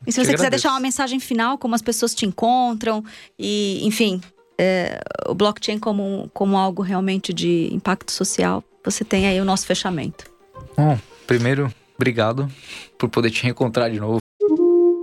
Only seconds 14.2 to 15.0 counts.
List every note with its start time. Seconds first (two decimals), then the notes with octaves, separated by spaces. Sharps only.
14.41 G#4
14.49 D#4
14.57 F4